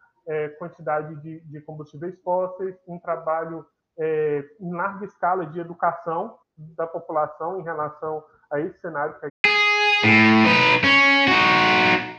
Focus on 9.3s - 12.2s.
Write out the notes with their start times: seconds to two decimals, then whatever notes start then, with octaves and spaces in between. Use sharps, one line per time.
9.45 G#4
10.04 A2
10.44 D#4 B4
10.84 C#4
11.28 D#4 F#4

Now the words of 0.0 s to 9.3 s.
é, quantidade de, de, combustíveis fósseis, um trabalho é, em larga escala de educação da população em relação a esse cenário que a